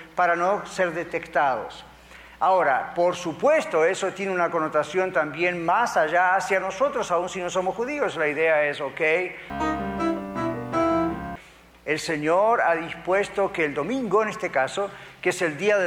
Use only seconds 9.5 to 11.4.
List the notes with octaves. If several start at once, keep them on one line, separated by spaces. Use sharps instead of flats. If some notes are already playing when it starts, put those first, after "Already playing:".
Already playing: C#2
A#3 D#4
G3
D4 E4
D4
B2 E4
A#3
D#2 E4
F3
C#2